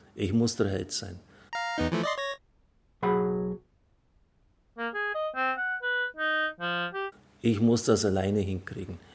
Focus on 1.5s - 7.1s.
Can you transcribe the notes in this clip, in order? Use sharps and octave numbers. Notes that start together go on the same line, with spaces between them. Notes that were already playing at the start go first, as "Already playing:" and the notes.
F5 A#5
E2 B3 D#4
E3 F3 A3
D5 D#5 C6
C#5 A#6
B1 F#3 G#4 F#5 B5
A#3
G#4
D#5
C4
F#5
B4
D#4
F3
G4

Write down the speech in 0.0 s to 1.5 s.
ich muss der Held sein,